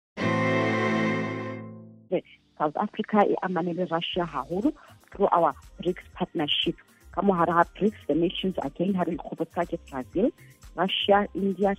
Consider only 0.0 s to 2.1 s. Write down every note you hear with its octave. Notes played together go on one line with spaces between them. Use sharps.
A2 E3 A3 C4 F#4 C5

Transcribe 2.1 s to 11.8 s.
gore south africa e amane le russia haholo through our brics partnership. Ka mogare ga brics the nations again ha re ikgopotsa ke brazil russia india